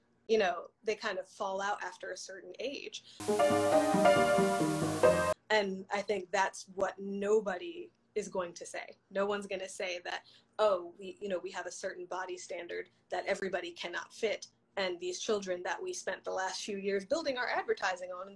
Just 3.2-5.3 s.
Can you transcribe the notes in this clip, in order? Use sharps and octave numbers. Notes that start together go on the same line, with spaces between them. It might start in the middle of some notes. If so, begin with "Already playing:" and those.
Already playing: G#2
G#3
D5 F5
G#2
D4 D#5 G5
G3
D5 F5
D#2
G3
D#3
G#1
F2 C5 D#5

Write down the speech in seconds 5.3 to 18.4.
And i think that's what nobody is going to say. No one's going to say that oh we you know we have a certain body standard that everybody cannot fit. And these children that we spent the last few years building our advertising on and